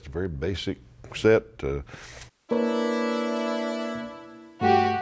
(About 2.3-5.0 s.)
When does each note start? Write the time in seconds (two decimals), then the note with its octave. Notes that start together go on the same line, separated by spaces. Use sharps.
2.51 A#3 D4 E4 A#4 B4 C#5
4.61 G2 A3 F#4 G4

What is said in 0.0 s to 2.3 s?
It's a very basic set, uh,